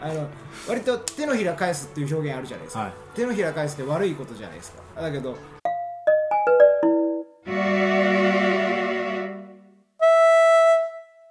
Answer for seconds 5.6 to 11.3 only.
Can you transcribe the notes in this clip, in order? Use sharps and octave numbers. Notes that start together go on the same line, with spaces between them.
F5
D#5
G#5
B4
D5
E4
G3 A#3 F#4 D5 E5 F5
E5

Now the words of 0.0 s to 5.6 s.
あの割と手のひら返すっていう表現あるじゃないですか、はい。手のひら返すって悪いことじゃないですか。だけど